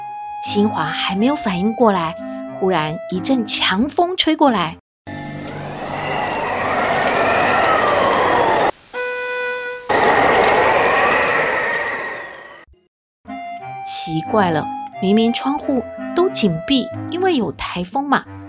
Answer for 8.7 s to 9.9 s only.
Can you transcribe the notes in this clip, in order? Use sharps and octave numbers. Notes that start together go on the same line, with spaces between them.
B4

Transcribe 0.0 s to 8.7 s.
新华还没有反应过来，忽然一阵强风吹过来。